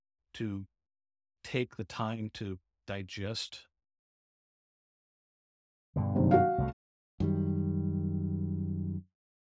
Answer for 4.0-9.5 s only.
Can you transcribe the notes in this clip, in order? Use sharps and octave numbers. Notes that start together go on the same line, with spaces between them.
G2 B2 D3
F#1 C3 D#3
F#4 F5
C2 F#3 A3
F#2 D#3 G3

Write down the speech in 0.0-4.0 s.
to take the time to digest